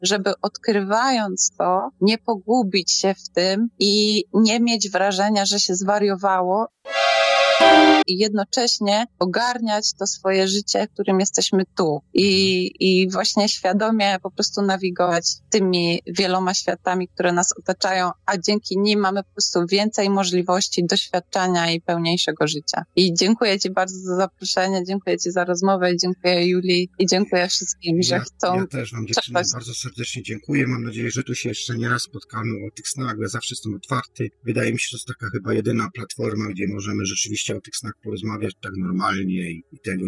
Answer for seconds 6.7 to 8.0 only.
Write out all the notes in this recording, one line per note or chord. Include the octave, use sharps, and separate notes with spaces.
C#5 E5 F5 G5 D#6
D#4 E4 G4 F5 G5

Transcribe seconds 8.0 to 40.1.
i jednocześnie ogarniać to swoje życie, którym jesteśmy tu. I, i właśnie świadomie po prostu nawigować tymi wieloma światami, które nas otaczają, a dzięki nim mamy po prostu więcej możliwości doświadczania i pełniejszego życia. I dziękuję Ci bardzo za zaproszenie, dziękuję Ci za rozmowę, dziękuję Julii i dziękuję wszystkim, że Ja też Wam dziewczyny bardzo serdecznie dziękuję. Mam nadzieję, że tu się jeszcze nie raz spotkamy o tych snach, ja zawsze jestem otwarty. Wydaje mi się, że to jest taka chyba jedyna platforma, gdzie możemy rzeczywiście o tych snach porozmawiać tak normalnie i, i tego.